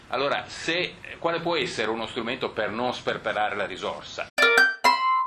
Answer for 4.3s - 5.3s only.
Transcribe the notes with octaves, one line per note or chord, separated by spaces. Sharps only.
A#4 D5
G6
B5 C6 E6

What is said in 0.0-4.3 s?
Allora, se, quale può essere uno strumento per non sperperare la risorsa?